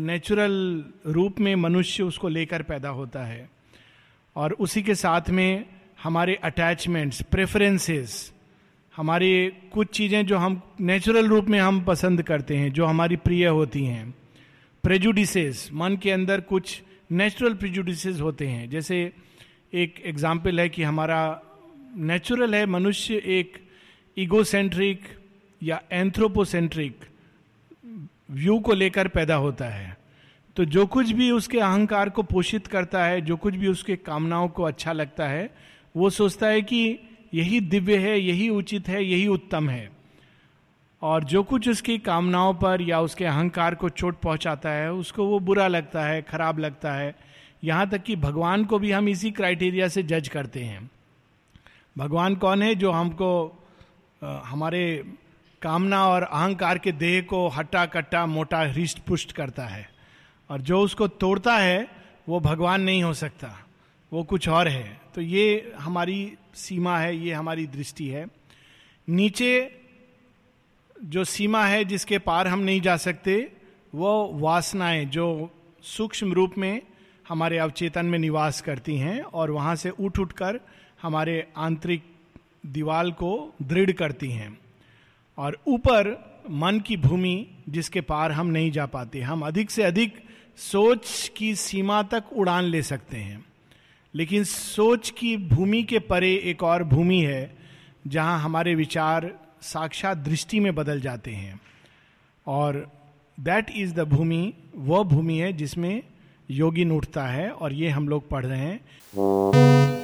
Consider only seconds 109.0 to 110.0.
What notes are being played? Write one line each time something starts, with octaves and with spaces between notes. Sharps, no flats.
G2
C#3 B3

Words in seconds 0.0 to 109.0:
नेचुरल रूप में मनुष्य उसको लेकर पैदा होता है। और उसी के साथ में हमारे अटैचमेंट्स प्रेफरेंसेस हमारे कुछ चीज़ें जो हम नेचुरल रूप में हम पसंद करते हैं, जो हमारी प्रिय होती हैं। प्रेजुडिसेस मन के अंदर कुछ नेचुरल प्रिजुडिसेस होते हैं, जैसे एक एग्ज़ाम्पल है कि हमारा नेचुरल है, मनुष्य एक ईगोसेंट्रिक या एंथ्रोपोसेंट्रिक व्यू को लेकर पैदा होता है। तो जो कुछ भी उसके अहंकार को पोषित करता है, जो कुछ भी उसके कामनाओं को अच्छा लगता है, वो सोचता है कि यही दिव्य है, यही उचित है, यही उत्तम है। और जो कुछ उसकी कामनाओं पर या उसके अहंकार को चोट पहुंचाता है, उसको वो बुरा लगता है, खराब लगता है। यहाँ तक कि भगवान को भी हम इसी क्राइटेरिया से जज करते हैं। भगवान कौन है जो हमको हमारे कामना और अहंकार के देह को हट्टा कट्टा मोटा हृष्ट पुष्ट करता है? और जो उसको तोड़ता है, वो भगवान नहीं हो सकता। वो कुछ और है। तो ये हमारी सीमा है, ये हमारी दृष्टि है। नीचे जो सीमा है जिसके पार हम नहीं जा सकते, वो वासनाएँ, जो सूक्ष्म रूप में हमारे अवचेतन में निवास करती हैं और वहाँ से उठ उठकर हमारे आंतरिक दीवाल को दृढ़ करती हैं। और ऊपर मन की भूमि जिसके पार हम नहीं जा पाते, हम अधिक से अधिक सोच की सीमा तक उड़ान ले सकते हैं। लेकिन सोच की भूमि के परे एक और भूमि है, जहाँ हमारे विचार साक्षात दृष्टि में बदल जाते हैं। और दैट इज़ द भूमि वह भूमि है जिसमें योगिन उठता है और ये हम लोग पढ़ रहे हैं